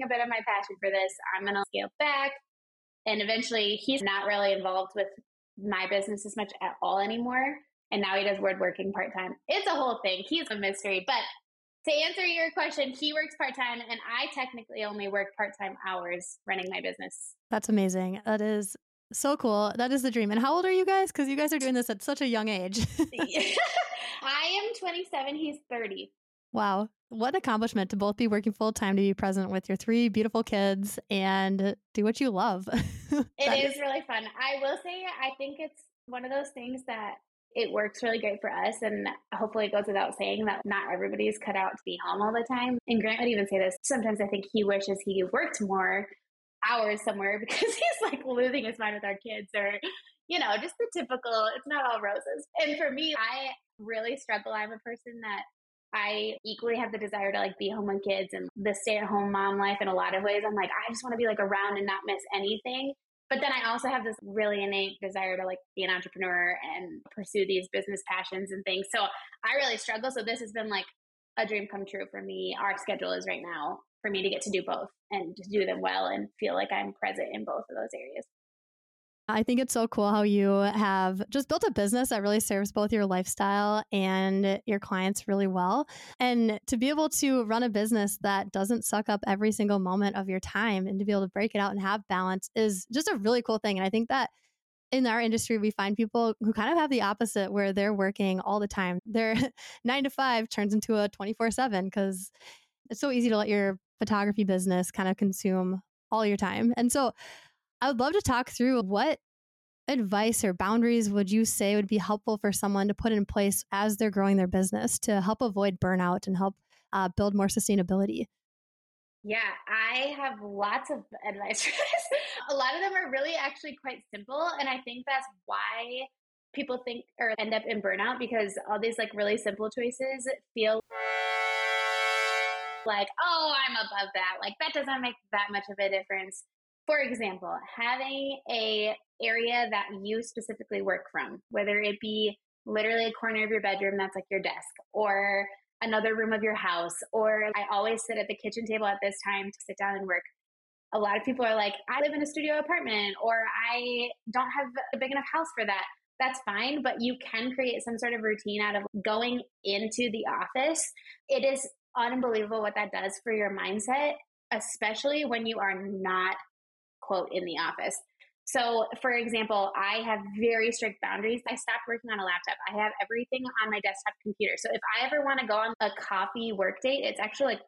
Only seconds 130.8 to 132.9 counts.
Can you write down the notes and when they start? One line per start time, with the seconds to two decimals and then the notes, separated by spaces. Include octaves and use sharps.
130.93 A4 C#5 E5 F#5 G5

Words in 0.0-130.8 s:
a bit of my passion for this. I'm going to scale back. And eventually he's not really involved with my business as much at all anymore. And now he does word working part time. It's a whole thing. He's a mystery, but to answer your question, he works part time, and I technically only work part time hours running my business. That's amazing. That is so cool. That is the dream. And how old are you guys? Because you guys are doing this at such a young age. I am 27. He's 30. Wow. What an accomplishment to both be working full time to be present with your three beautiful kids and do what you love. it is really fun. I will say, I think it's one of those things that it works really great for us. And hopefully it goes without saying that not everybody is cut out to be home all the time. And Grant would even say this. Sometimes I think he wishes he worked more hours somewhere because he's like losing his mind with our kids or, you know, just the typical, it's not all roses. And for me, I really struggle. I'm a person that I equally have the desire to like be home with kids and the stay at home mom life in a lot of ways. I'm like, I just want to be like around and not miss anything. But then I also have this really innate desire to like be an entrepreneur and pursue these business passions and things. So I really struggle. So this has been like a dream come true for me. Our schedule is right now for me to get to do both and to do them well and feel like I'm present in both of those areas. I think it's so cool how you have just built a business that really serves both your lifestyle and your clients really well. And to be able to run a business that doesn't suck up every single moment of your time and to be able to break it out and have balance is just a really cool thing. And I think that in our industry, we find people who kind of have the opposite where they're working all the time. Their nine to five turns into a 24 seven because it's so easy to let your photography business kind of consume all your time. And so I would love to talk through what advice or boundaries would you say would be helpful for someone to put in place as they're growing their business to help avoid burnout and help uh, build more sustainability? Yeah, I have lots of advice for this. A lot of them are really actually quite simple. And I think that's why people think or end up in burnout because all these like really simple choices feel